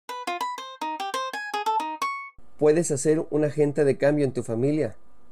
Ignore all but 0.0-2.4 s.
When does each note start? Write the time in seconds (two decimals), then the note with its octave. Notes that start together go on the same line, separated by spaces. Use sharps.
0.09 B4
0.27 F4
0.41 B5
0.58 C5
0.81 D#4
1.00 G4
1.14 C5
1.33 G#5
1.54 G#4
1.66 A4
1.80 D#4
2.02 C#6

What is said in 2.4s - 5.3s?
puedes hacer un agente de cambio en tu familia.